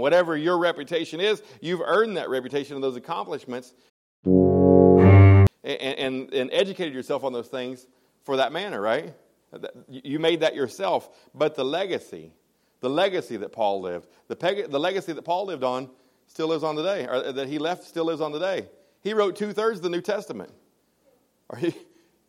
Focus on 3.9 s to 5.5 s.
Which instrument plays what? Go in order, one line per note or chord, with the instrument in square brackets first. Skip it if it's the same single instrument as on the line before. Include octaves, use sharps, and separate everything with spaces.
[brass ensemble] F#2 C#3
[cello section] G2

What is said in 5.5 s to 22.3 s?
and, and, and educated yourself on those things for that manner, right? You made that yourself. But the legacy, the legacy that Paul lived, the, peg, the legacy that Paul lived on still lives on today, or that he left still lives on today. He wrote two thirds of the New Testament. Are you,